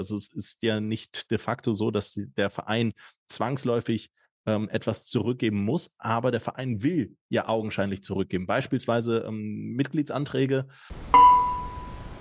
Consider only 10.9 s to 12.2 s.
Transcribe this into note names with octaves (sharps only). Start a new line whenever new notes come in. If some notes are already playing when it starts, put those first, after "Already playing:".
B5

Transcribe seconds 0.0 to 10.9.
Also es ist ja nicht de facto so, dass der Verein zwangsläufig ähm, etwas zurückgeben muss, aber der Verein will ja augenscheinlich zurückgeben. Beispielsweise ähm, Mitgliedsanträge.